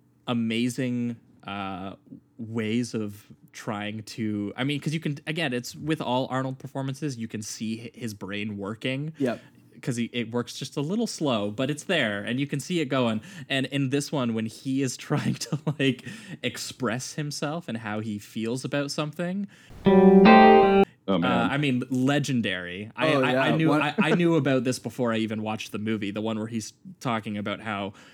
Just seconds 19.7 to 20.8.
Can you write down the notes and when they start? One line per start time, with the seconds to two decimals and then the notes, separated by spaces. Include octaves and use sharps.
19.86 F#3 G3
20.24 A3 D#4 G4 C5
20.63 G3